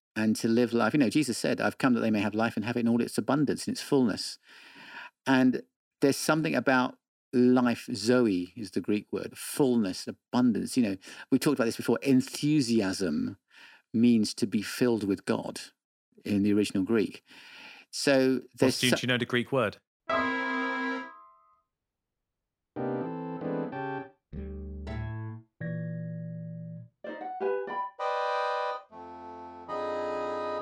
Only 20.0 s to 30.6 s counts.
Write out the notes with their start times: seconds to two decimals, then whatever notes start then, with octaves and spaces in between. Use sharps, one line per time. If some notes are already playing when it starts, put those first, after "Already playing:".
20.09 C4 E4 A#4 E5 C6 D#6 E6
22.76 C3 A#3 B3 D4 D#4 G4
23.01 E3 C4 A4
23.41 E3 G#3 A3 B3 C4 D4
23.72 C#3 C#4 G4 G5 A5
24.33 D2 G3
24.87 A2 E5
25.61 A#2 E3 D5 G#6 A#6
27.04 D#4 C5 D5
27.21 F#5
27.40 G4 B4 G#5
27.67 D5 G5 B5
27.99 B4 C5 D5 D#5 G5 B5
28.91 F2 A3
29.68 F2 D3 D#4 G#4 D#5 B5